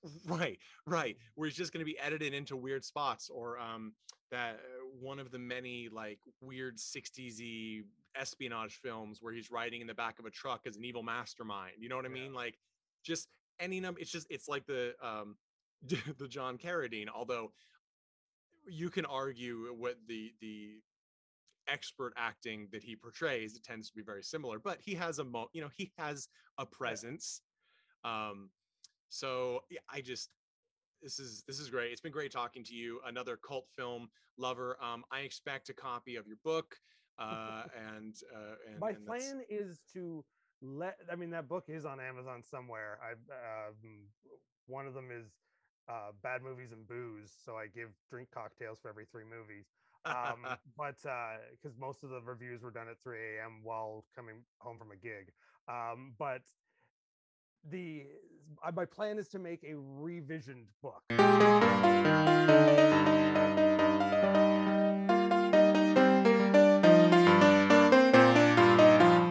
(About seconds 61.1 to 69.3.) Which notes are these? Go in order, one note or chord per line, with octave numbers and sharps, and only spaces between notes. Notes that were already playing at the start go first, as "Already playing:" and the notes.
Already playing: A#2
G#3 G4
G#3 G#4
G2 A#3 A#4
F4 F5
D#3
F4 F5
D3 D#4 D#5
D5
D#4 D#5
G2
D#4 D#5
G2 D#4 D#5
D#4 D#5
G2 D#4 D#5
F5
D#5
G3 D5
D#4 D#5
G3
A#3 F4 F5
F4 F5
G3 D#4 D#5
D#4 D#5
G3 C4 C5
A#3 A#4
G3
D4 D5
F3 D#4 D#5
F4 F5
G2
D4 D5
A#3 D4 D5
C4 C5
A#2 C4 C5
D4 D5
G2 F4 F5
D#4 D#5
F3 F4 F5